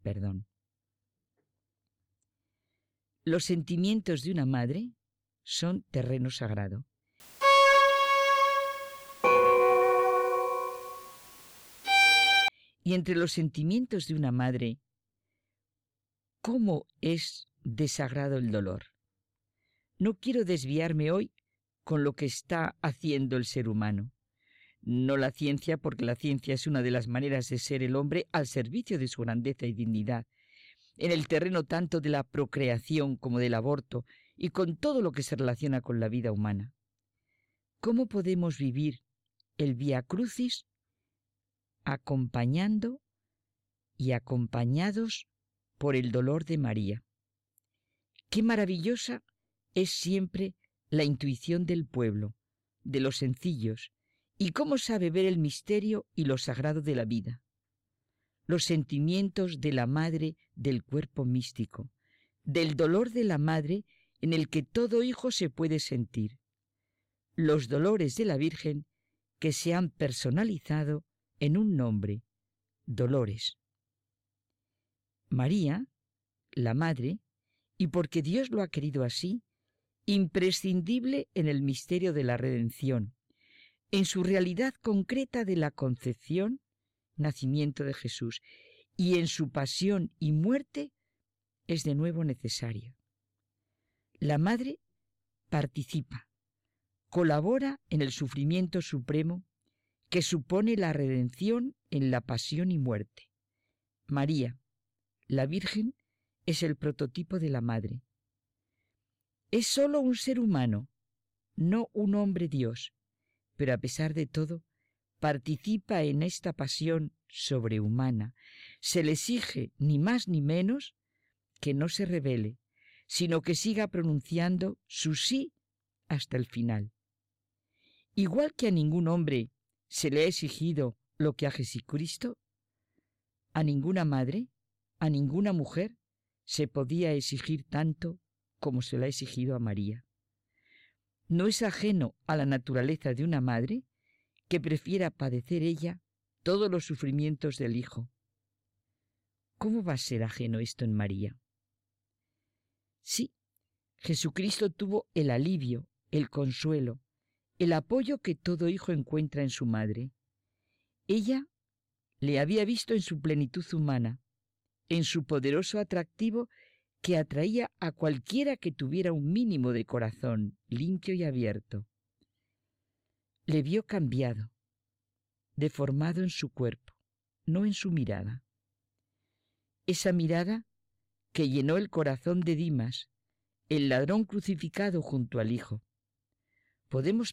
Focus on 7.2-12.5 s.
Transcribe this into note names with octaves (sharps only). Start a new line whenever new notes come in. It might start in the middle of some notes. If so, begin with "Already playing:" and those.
C#5
C#5
F#4 B4 C5 C6 C#6 D7 D#7
G5